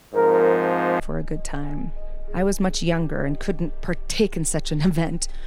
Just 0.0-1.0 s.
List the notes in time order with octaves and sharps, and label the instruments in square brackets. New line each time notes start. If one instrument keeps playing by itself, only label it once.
[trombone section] G#2 F3 C4 A#4